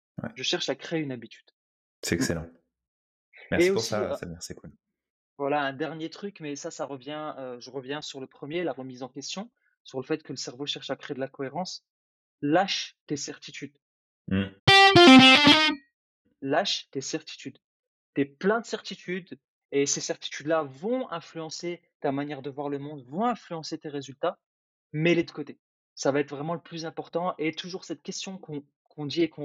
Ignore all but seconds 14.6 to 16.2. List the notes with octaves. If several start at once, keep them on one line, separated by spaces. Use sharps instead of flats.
G4
F4
C4
C4
D4
D4
D#4